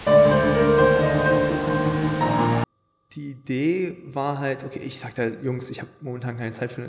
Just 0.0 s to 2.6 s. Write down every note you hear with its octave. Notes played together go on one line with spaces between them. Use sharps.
D2 D5
D2
C5
D2
A#4
D2
D#2 C5
D3
D#5
D#2
C5
D#2
D#3
D#2
D#2
D#2
A#1 A#5
A#2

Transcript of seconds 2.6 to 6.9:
die Idee war halt, okay, ich sagte halt, Jungs, ich habe momentan keine Zeit, für,